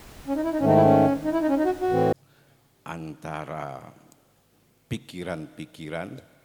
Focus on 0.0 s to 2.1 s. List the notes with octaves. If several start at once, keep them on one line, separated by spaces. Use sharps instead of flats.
C#4
D#4
E4
D#4
G#2 D#3 A3 C#4
D#4
E4
C#4
D#4
E4
D#4
C#4
D#4
F#4
F#4
A2 E3 C4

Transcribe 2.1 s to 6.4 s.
antara pikiran-pikiran,